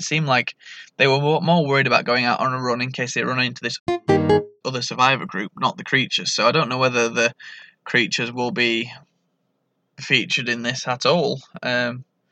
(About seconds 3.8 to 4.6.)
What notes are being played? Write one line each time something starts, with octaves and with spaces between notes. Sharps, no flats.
F4
G2 D#3 A#3 D#4 G4
G#4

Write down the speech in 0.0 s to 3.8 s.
seemed like they were more worried about going out on a run in case they run into this